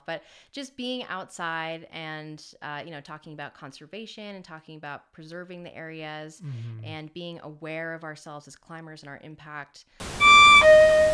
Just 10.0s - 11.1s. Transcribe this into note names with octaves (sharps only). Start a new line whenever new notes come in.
D6
D#5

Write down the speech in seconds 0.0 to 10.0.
But just being outside and uh, you know talking about conservation and talking about preserving the areas and being aware of ourselves as climbers and our impact